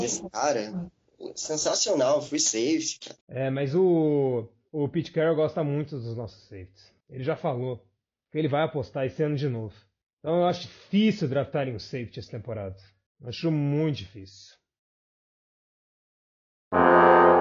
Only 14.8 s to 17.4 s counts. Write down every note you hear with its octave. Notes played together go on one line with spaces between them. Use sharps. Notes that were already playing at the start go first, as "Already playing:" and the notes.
F2 C3 G#3 B3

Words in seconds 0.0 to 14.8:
desse cara. Sensacional, free safety, cara. É, mas o, o Pete Carroll gosta muito dos nossos safeties. Ele já falou que ele vai apostar esse ano de novo. Então eu acho difícil draftarem um safety essa temporada. Eu Acho muito difícil.